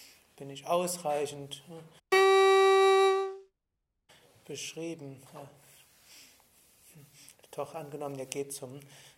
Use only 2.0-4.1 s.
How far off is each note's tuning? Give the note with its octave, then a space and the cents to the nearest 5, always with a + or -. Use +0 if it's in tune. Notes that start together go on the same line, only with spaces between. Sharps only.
G4 -25